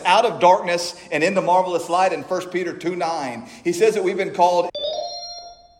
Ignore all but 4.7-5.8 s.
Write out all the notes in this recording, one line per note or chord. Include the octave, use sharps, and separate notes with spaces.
D5
D#5
F5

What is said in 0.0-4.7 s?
out of darkness and into marvelous light in 1 Peter 2 9. He says that we've been called